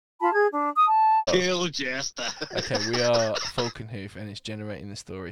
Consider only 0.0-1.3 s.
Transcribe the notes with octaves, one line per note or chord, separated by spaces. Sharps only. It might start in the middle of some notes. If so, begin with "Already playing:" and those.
F4 A5 B5
G#4 G#6
D4
D#6
A5